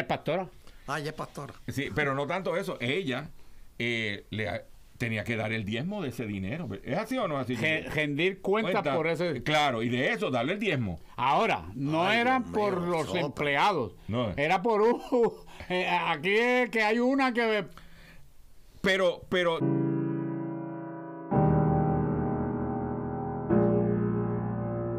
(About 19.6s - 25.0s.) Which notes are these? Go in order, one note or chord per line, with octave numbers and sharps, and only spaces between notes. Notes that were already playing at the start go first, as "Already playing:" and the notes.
Already playing: C#3 E3 G3
E1 D#2 D#3 G3
A#1 A#2 G#3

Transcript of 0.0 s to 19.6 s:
es pastora. Ay, es pastora. Sí, pero no tanto eso. Ella eh, le tenía que dar el diezmo de ese dinero. ¿Es así o no es así? Ge- Rendir cuentas Cuenta. por ese. Claro, y de eso, darle el diezmo. Ahora, no Ay, era Dios por mío, los empleados. No. Era por un. eh, aquí es que hay una que. Pero, pero,